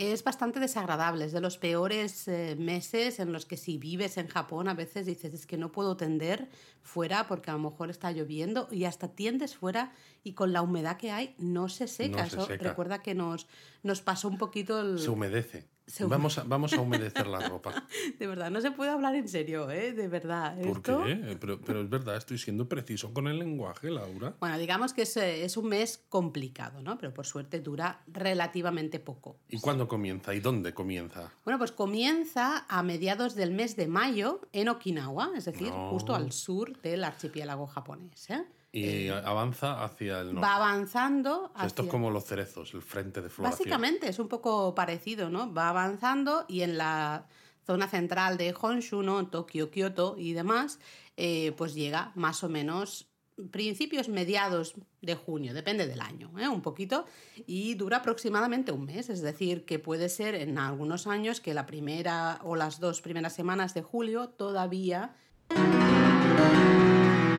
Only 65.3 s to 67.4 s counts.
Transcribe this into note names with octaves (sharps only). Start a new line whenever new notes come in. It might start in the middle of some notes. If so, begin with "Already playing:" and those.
E4
D#3 F#3 F#4
B3
F#2
C3 C4
E3 F#3 F#4
C3 C4
E3
D#3 D#4
E2 F#3 F#4
B2
E3